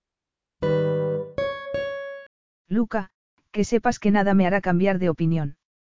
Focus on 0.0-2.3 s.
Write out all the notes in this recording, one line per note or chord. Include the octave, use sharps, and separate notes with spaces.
G#2 D#3 G3 B4
C#5
C#5